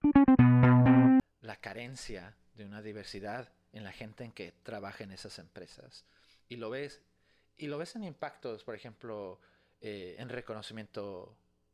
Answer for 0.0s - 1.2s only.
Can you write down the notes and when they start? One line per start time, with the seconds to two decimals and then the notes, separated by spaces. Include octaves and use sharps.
0.04 D4
0.15 C#4
0.28 C4
0.39 B2 B3
0.63 B2
0.85 B2 C4